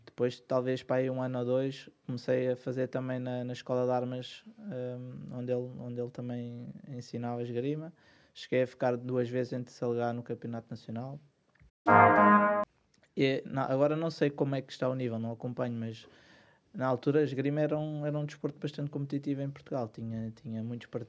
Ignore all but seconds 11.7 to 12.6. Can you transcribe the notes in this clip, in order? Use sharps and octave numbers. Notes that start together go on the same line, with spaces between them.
G#2 F3 A#3
G#3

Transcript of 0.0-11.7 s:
Depois, talvez para aí um ano ou dois, comecei a fazer também na, na escola de armas, um, onde, ele, onde ele também ensinava esgrima. Cheguei a ficar duas vezes entre Salgar no Campeonato Nacional.